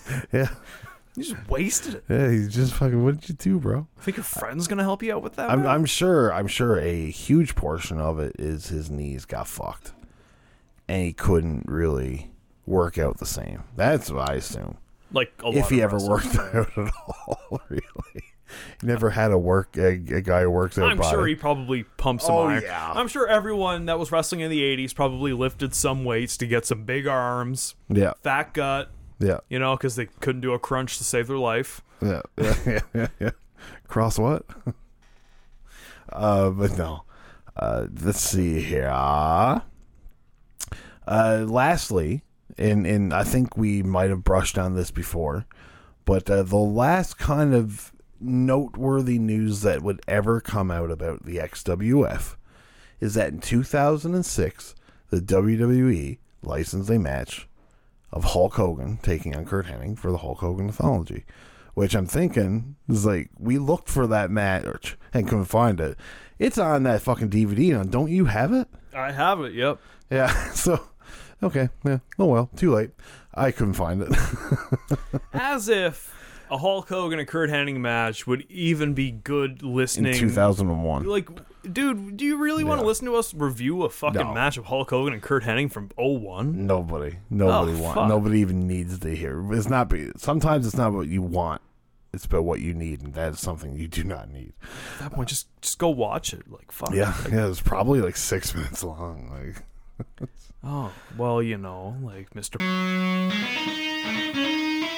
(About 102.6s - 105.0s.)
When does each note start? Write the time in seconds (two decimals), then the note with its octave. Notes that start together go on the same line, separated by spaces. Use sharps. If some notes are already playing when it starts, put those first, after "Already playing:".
Already playing: F#3
103.30 G#3
103.42 B3
103.56 D#4
103.68 D#4
104.05 A3
104.15 D#4
104.34 C#4
104.44 D#4
104.82 E4